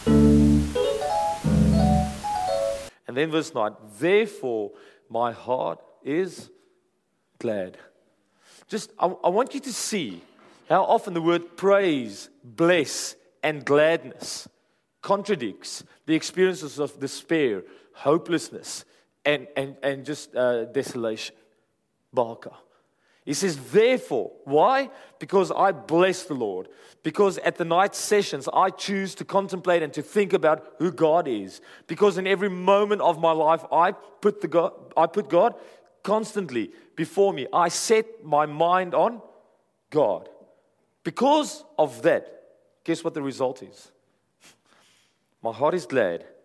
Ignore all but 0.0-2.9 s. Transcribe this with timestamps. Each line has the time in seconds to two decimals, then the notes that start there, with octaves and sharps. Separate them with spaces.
0.07 D2 D3 A3 D4 A4
0.75 G#4 B4
0.84 A4 C#5
1.01 D5 F#5
1.10 E5 G#5
1.44 D2 C#3 E3 G#3
1.73 E5
1.79 D5 F#5
2.24 G#5
2.35 F#5
2.48 C#5 E5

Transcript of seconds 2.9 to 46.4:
And then verse 9, therefore my heart is glad. Just, I, I want you to see how often the word praise, bless, and gladness contradicts the experiences of despair, hopelessness, and, and, and just uh, desolation. Baca. He says, therefore, why? Because I bless the Lord. Because at the night sessions, I choose to contemplate and to think about who God is. Because in every moment of my life, I put, the God, I put God constantly before me. I set my mind on God. Because of that, guess what the result is? My heart is glad